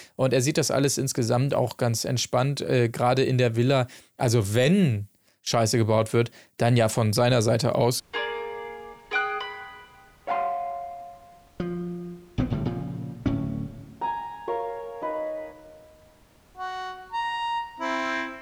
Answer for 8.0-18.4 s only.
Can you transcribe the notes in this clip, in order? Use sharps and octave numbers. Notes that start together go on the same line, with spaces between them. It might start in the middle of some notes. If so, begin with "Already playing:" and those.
A#3 G#4 C#5 D5
G#4 G5 D#6 F#6
B5
C#5 F5 F#5 A5 C6
F3
A#1 D#2 B3 C4
G#1 A2 D3 G3
A#2 C#3 F3
D1 A2 C#4
G#5 A#5
A#4 C#5 F5
D#4 B4
F#4
A#5
C4 E4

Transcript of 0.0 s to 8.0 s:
Und er sieht das alles insgesamt auch ganz entspannt, äh, gerade in der Villa. Also wenn Scheiße gebaut wird, dann ja von seiner Seite aus.